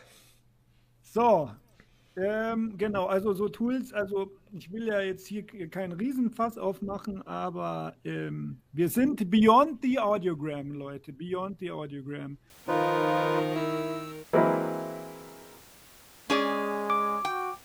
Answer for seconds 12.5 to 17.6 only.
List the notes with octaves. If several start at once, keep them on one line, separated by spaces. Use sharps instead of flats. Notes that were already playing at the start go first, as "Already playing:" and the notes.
D#3 F3 D#4 F4 A#4 B4
E4 E6
E3 F#3 G#3 A#3 C4 E4
G#3 C#4 G#4 D5
D6
F#4 G5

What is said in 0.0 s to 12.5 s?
so, ähm, genau, also so Tools, also ich will ja jetzt hier kein Riesenfass aufmachen, aber ähm, wir sind beyond the Audiogram, Leute, beyond the Audiogram.